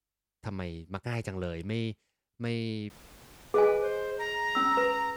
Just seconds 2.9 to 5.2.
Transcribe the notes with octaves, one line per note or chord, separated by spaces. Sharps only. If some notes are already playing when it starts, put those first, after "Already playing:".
G#4 B4 D#5 G#5
C5
A#5
C#4 E6
B4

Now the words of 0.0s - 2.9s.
ทำไมมาง่ายจังเลยไม่ไม่